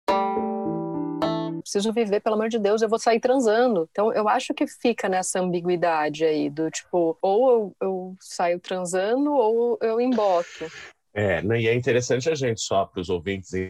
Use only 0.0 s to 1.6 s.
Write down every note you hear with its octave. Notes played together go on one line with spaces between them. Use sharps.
G3 A3
A3
E3
D4
E3 A3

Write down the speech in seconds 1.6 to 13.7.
preciso viver, pelo amor de Deus, eu vou sair transando. Então eu acho que fica nessa ambiguidade aí, do tipo, ou eu, eu saio transando ou eu emboto. É, né, e é interessante a gente, só para os ouvintes